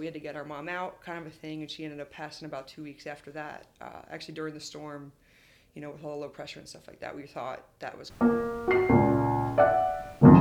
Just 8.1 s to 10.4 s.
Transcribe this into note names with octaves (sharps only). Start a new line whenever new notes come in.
A#3
F#4 C7
C#2 A#2
D5 E5 F#5
D#1 B1 F2